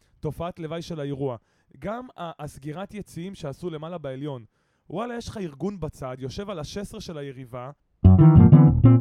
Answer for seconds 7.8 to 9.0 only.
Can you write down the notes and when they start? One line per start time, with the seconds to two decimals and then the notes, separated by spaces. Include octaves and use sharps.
8.05 F#2
8.19 D#3 E3
8.35 F1 G#2 F3 A#3
8.52 D3 E3 B3 C4
8.67 D#1
8.84 A#2 C4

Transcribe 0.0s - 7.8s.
תופעת לוואי של האירוע. גם הסגירת יציאים שעשו למעלה בעליון, וואלה, יש לך ארגון בצד, יושב על השסר של היריבה,